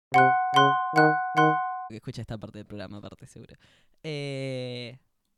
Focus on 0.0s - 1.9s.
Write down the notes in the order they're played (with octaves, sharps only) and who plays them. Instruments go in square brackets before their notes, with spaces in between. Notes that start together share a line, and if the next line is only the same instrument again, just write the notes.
[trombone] C3 [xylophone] F#5 C6 F#6
[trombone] C#3 [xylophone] F#5 C6 F#6
[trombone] D#3 [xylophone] F#5 C6 F#6
[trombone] D#3 [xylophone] F#5 C6 F#6